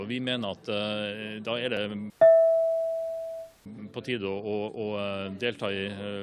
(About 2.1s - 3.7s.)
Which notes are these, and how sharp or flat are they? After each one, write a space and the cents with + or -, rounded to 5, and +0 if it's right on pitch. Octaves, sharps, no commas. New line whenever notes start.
E5 -10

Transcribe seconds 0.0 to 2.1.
og Vi mener at da er det